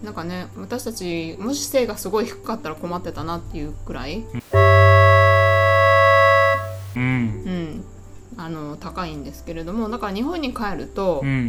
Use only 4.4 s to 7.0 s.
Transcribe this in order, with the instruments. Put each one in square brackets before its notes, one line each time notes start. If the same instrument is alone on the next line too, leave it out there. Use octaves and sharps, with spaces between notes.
[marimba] G2 [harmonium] C#5 E5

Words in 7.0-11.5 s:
うん、あの高いんですけれどもだから日本に帰ると、うん。